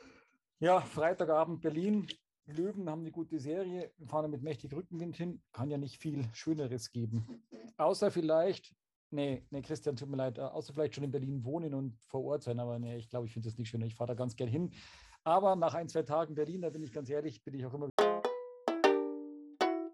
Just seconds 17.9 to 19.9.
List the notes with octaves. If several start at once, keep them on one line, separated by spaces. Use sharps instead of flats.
F3 G#3
B4
E4
D4 G4 A#4
E4 F#4